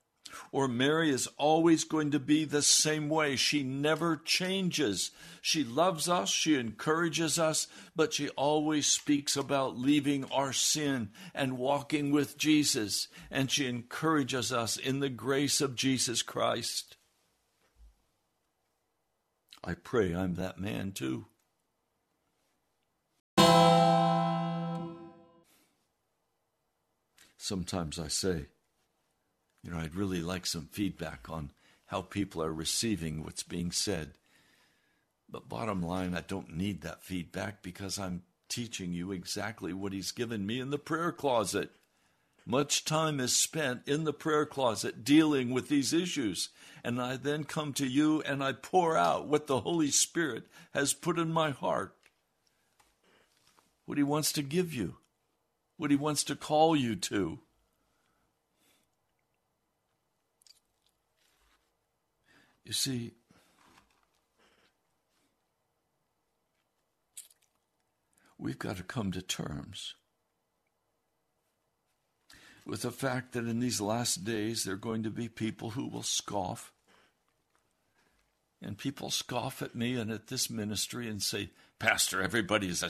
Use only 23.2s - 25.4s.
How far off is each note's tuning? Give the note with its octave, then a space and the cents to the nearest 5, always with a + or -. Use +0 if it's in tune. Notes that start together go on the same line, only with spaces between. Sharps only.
E3 +40 C4 +0 E4 +0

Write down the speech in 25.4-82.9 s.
Sometimes I say, you know, I'd really like some feedback on how people are receiving what's being said. But bottom line, I don't need that feedback because I'm teaching you exactly what He's given me in the prayer closet. Much time is spent in the prayer closet dealing with these issues. And I then come to you and I pour out what the Holy Spirit has put in my heart. What He wants to give you, what He wants to call you to. You see, we've got to come to terms with the fact that in these last days there are going to be people who will scoff. And people scoff at me and at this ministry and say, Pastor, everybody is a